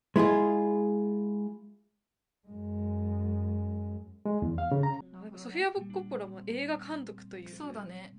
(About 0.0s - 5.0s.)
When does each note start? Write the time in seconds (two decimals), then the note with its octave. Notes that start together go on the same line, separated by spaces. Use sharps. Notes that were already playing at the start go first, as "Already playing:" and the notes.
0.16 G#3 E4 F4 G#4
2.48 F#2 G#3
4.25 G#3
4.42 E2
4.58 F5
4.72 C#3
4.83 A#5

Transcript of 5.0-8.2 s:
んソフィア・コッポラも映画監督というそうだね。